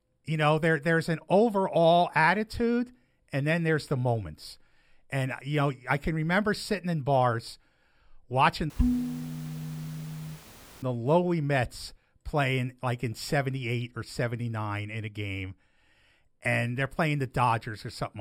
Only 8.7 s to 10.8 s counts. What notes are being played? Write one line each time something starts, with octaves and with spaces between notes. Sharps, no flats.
D#3 B3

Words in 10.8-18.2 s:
the lowly Mets playing like in 78 or 79 in a game, and they're playing the Dodgers or something